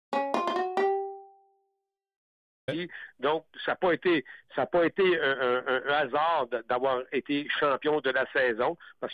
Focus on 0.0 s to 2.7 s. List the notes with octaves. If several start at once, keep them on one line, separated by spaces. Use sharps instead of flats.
C#4
F4
F4
F#4
G4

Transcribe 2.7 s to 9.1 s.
aussi. Donc, ça n'a pas été ça n'a pas été un, un- un hasard d'avoir été champion de la saison, parce